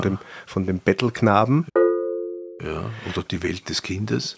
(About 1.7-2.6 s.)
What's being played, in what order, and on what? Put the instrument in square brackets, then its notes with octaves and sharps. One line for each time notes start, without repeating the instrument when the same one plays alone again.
[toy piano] F4 A4 C5